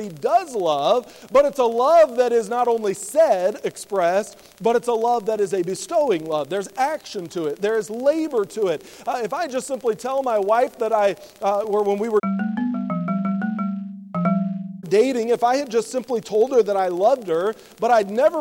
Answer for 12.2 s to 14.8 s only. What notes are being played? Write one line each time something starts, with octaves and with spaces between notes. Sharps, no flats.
G3
A3
B3
G3
F3
G3
G3
A3
G3
F3
G3